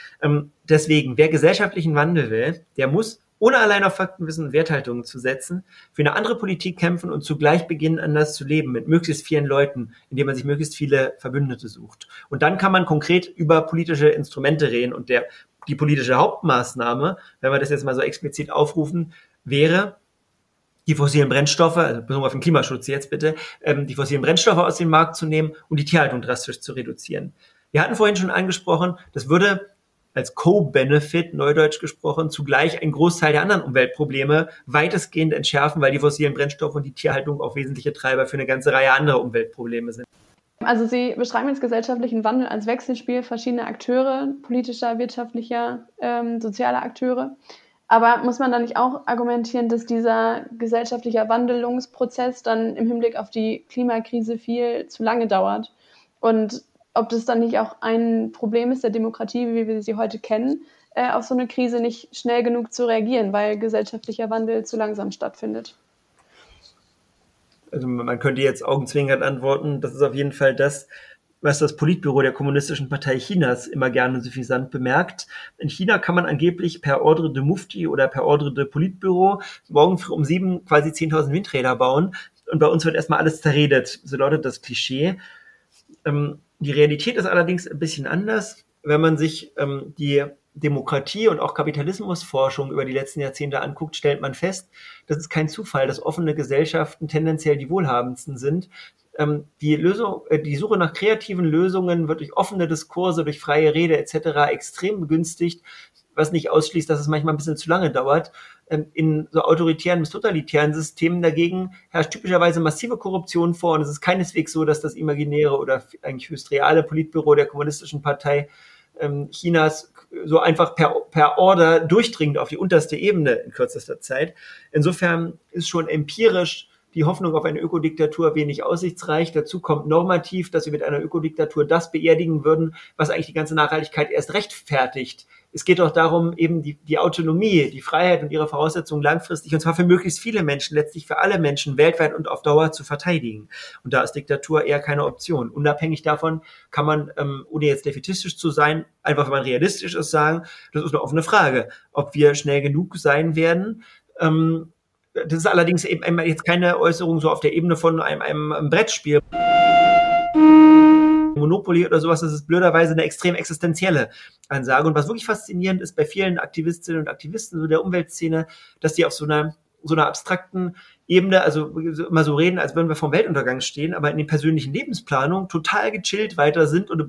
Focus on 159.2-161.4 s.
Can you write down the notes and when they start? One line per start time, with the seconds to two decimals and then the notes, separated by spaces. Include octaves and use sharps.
159.37 F5
160.38 D#4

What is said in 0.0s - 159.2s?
Ähm, deswegen, wer gesellschaftlichen Wandel will, der muss ohne allein auf Faktenwissen und Werthaltungen zu setzen, für eine andere Politik kämpfen und zugleich beginnen, anders zu leben, mit möglichst vielen Leuten, indem man sich möglichst viele Verbündete sucht. Und dann kann man konkret über politische Instrumente reden und der die politische Hauptmaßnahme, wenn wir das jetzt mal so explizit aufrufen, wäre, die fossilen Brennstoffe, also bezogen auf den Klimaschutz jetzt bitte, ähm, die fossilen Brennstoffe aus dem Markt zu nehmen und die Tierhaltung drastisch zu reduzieren. Wir hatten vorhin schon angesprochen, das würde als Co-Benefit, neudeutsch gesprochen, zugleich einen Großteil der anderen Umweltprobleme weitestgehend entschärfen, weil die fossilen Brennstoffe und die Tierhaltung auch wesentliche Treiber für eine ganze Reihe anderer Umweltprobleme sind. Also Sie beschreiben jetzt gesellschaftlichen Wandel als Wechselspiel verschiedener Akteure, politischer, wirtschaftlicher, ähm, sozialer Akteure. Aber muss man da nicht auch argumentieren, dass dieser gesellschaftliche Wandelungsprozess dann im Hinblick auf die Klimakrise viel zu lange dauert? Und ob das dann nicht auch ein Problem ist der Demokratie, wie wir sie heute kennen, äh, auf so eine Krise nicht schnell genug zu reagieren, weil gesellschaftlicher Wandel zu langsam stattfindet? Also man könnte jetzt augenzwingend antworten, das ist auf jeden Fall das, was das Politbüro der Kommunistischen Partei Chinas immer gerne suffisant bemerkt. In China kann man angeblich per Ordre de Mufti oder per Ordre de Politbüro morgen früh um sieben quasi 10.000 Windräder bauen. Und bei uns wird erstmal alles zerredet. So lautet das Klischee. Ähm, die Realität ist allerdings ein bisschen anders. Wenn man sich ähm, die Demokratie und auch Kapitalismusforschung über die letzten Jahrzehnte anguckt, stellt man fest, das ist kein Zufall, dass offene Gesellschaften tendenziell die wohlhabendsten sind. Ähm, die, Lösung, äh, die Suche nach kreativen Lösungen wird durch offene Diskurse, durch freie Rede etc. extrem begünstigt, was nicht ausschließt, dass es manchmal ein bisschen zu lange dauert. Ähm, in so autoritären bis totalitären Systemen dagegen herrscht typischerweise massive Korruption vor und es ist keineswegs so, dass das imaginäre oder eigentlich höchst reale Politbüro der Kommunistischen Partei ähm, Chinas so einfach per, per Order durchdringend auf die unterste Ebene in kürzester Zeit. Insofern ist schon empirisch die Hoffnung auf eine Ökodiktatur wenig aussichtsreich. Dazu kommt normativ, dass wir mit einer Ökodiktatur das beerdigen würden, was eigentlich die ganze Nachhaltigkeit erst rechtfertigt. Es geht doch darum, eben die, die Autonomie, die Freiheit und ihre Voraussetzungen langfristig, und zwar für möglichst viele Menschen, letztlich für alle Menschen weltweit und auf Dauer zu verteidigen. Und da ist Diktatur eher keine Option. Unabhängig davon kann man, ähm, ohne jetzt defetistisch zu sein, einfach wenn man realistisch ist, sagen, das ist eine offene Frage, ob wir schnell genug sein werden, ähm, das ist allerdings eben jetzt keine Äußerung so auf der Ebene von einem, einem Brettspiel,